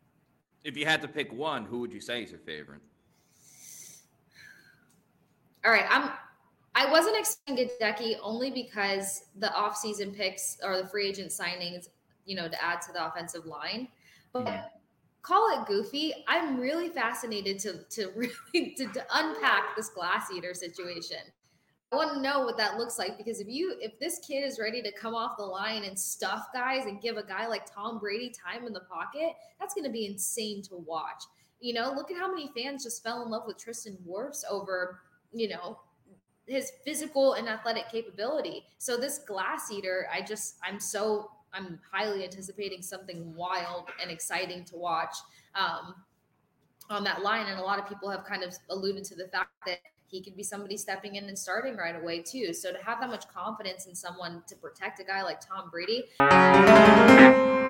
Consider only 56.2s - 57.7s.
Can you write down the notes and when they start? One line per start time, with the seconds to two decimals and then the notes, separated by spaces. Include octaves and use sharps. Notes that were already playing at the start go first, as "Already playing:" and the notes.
Already playing: C#3
56.31 F#3
56.54 G3
56.67 A3
56.75 G#3
56.85 A3
56.97 A#3
57.08 C4
57.19 C3 C4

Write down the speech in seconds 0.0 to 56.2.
If you had to pick one, who would you say is your favorite? All right, I'm. I wasn't expecting Goedeke only because the offseason picks or the free agent signings, you know, to add to the offensive line. But mm-hmm. call it goofy. I'm really fascinated to to really to, to unpack this glass eater situation. I want to know what that looks like because if you if this kid is ready to come off the line and stuff guys and give a guy like Tom Brady time in the pocket, that's going to be insane to watch. You know, look at how many fans just fell in love with Tristan Wirfs over you know, his physical and athletic capability. So this glass eater, I just I'm so I'm highly anticipating something wild and exciting to watch um, on that line. And a lot of people have kind of alluded to the fact that he could be somebody stepping in and starting right away too. So to have that much confidence in someone to protect a guy like Tom Brady,